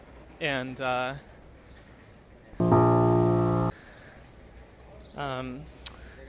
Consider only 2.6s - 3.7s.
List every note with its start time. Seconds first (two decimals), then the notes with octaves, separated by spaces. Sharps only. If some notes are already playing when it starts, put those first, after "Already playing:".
Already playing: A#1 F3
2.72 A#1